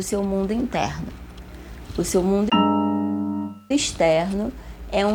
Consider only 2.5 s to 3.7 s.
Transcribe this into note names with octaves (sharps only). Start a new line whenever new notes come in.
G2 G#3 A#5 E6 F7